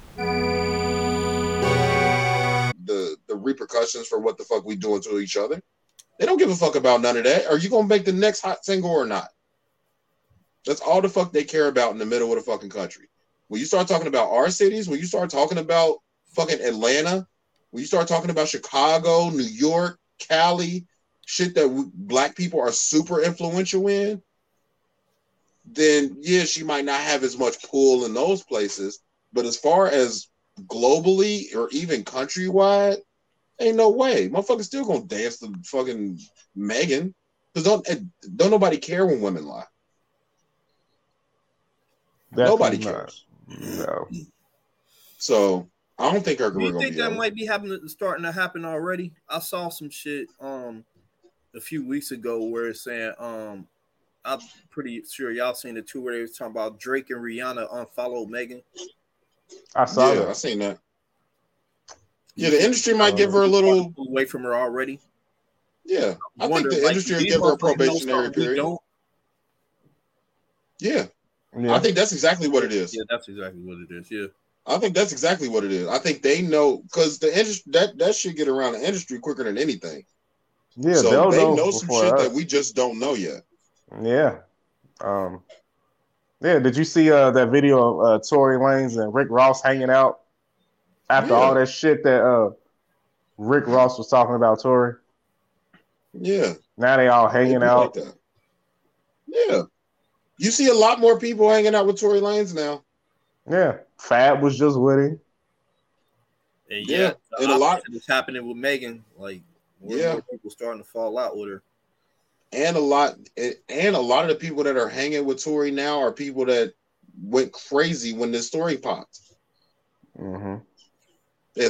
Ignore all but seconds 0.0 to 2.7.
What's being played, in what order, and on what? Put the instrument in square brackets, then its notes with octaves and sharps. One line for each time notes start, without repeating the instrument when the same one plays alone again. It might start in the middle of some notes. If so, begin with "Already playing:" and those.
[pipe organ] F2 G#3 [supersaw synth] B3 D7
[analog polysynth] B2 F#5 C#6 [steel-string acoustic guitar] G4 C#5